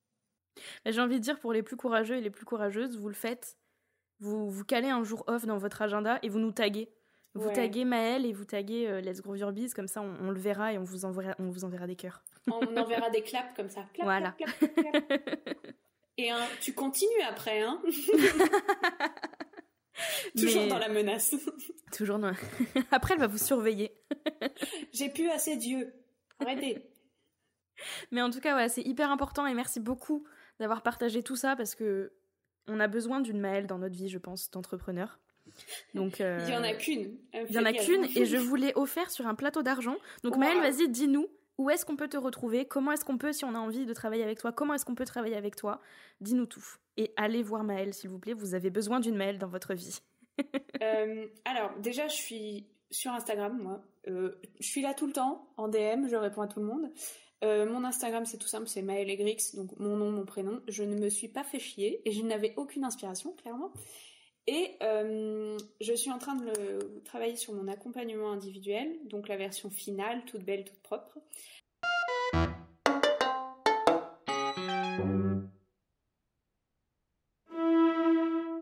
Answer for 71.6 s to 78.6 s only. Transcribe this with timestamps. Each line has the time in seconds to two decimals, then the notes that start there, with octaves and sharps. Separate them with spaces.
71.83 F5
72.08 B4
72.33 E2
72.86 C#4
73.03 D5
73.21 C4
73.66 A4
73.87 E3
74.28 C#4 G#4 B6
74.57 F#3
74.68 G5
74.83 G#5
74.98 G2
77.52 E4